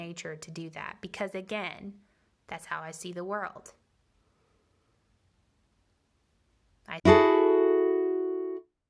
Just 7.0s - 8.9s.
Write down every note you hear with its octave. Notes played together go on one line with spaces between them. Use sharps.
E4 F#4 G#4 A4